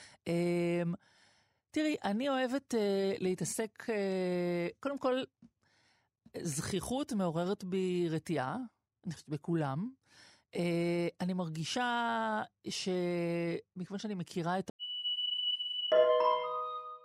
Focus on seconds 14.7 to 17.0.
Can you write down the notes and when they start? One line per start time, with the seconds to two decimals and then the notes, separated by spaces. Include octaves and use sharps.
14.80 F#7
15.92 B4 D#5 C6
16.20 B5
16.43 D#6